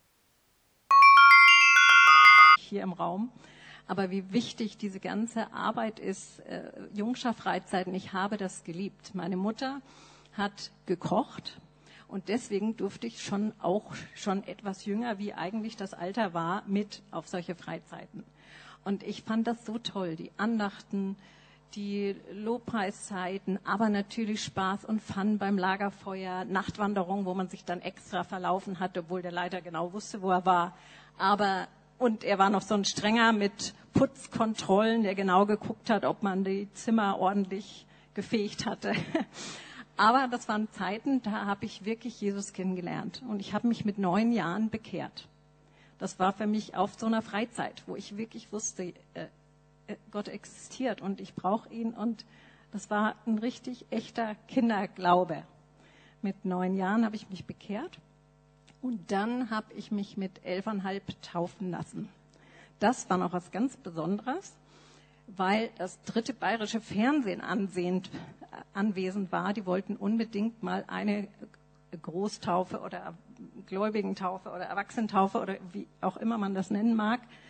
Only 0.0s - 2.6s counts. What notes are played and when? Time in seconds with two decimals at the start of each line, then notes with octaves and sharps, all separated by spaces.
0.91 C#6
1.02 D7
1.17 F6
1.31 C7
1.48 F7
1.61 E7
1.76 F#6
1.89 F6
2.07 D#6
2.25 C7
2.38 D#6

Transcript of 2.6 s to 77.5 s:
hier im Raum aber wie wichtig diese ganze Arbeit ist, äh, Jungscher Freizeiten, ich habe das geliebt. Meine Mutter hat gekocht Und deswegen durfte ich schon auch schon etwas jünger, wie eigentlich das Alter war, mit auf solche Freizeiten. Und ich fand das so toll, die Andachten, die Lobpreiszeiten, aber natürlich Spaß und Fun beim Lagerfeuer, Nachtwanderung, wo man sich dann extra verlaufen hat, obwohl der Leiter genau wusste, wo er war. Aber und er war noch so ein strenger mit Putzkontrollen, der genau geguckt hat, ob man die Zimmer ordentlich gefegt hatte. Aber das waren Zeiten, da habe ich wirklich Jesus kennengelernt. Und ich habe mich mit neun Jahren bekehrt. Das war für mich auf so einer Freizeit, wo ich wirklich wusste, äh, äh Gott existiert und ich brauche ihn. Und das war ein richtig echter Kinderglaube. Mit neun Jahren habe ich mich bekehrt. Und dann habe ich mich mit elfeinhalb taufen lassen. Das war noch was ganz Besonderes, weil das dritte bayerische Fernsehen ansehend, anwesend war. Die wollten unbedingt mal eine Großtaufe oder Gläubigentaufe oder Erwachsenentaufe oder wie auch immer man das nennen mag,